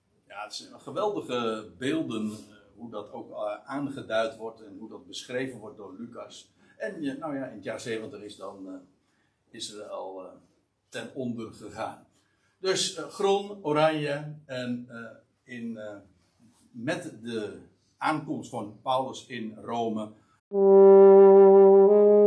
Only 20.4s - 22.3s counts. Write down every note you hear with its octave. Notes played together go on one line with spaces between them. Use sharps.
G3
G#3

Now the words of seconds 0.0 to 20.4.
Ja, het zijn geweldige beelden uh, hoe dat ook uh, aangeduid wordt en hoe dat beschreven wordt door Lucas. En nou ja, in het jaar 70 is dan Israël uh, ten onder gegaan. Dus uh, groen, oranje en uh, in, met de aankomst van Paulus in Rome